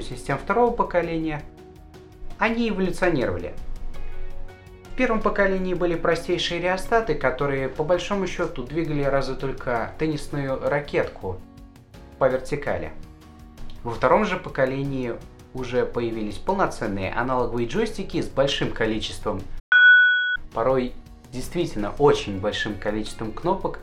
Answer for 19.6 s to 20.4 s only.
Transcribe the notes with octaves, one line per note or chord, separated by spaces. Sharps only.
F#6